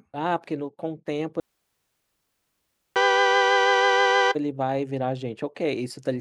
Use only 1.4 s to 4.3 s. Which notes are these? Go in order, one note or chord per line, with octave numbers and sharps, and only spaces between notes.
G4 B4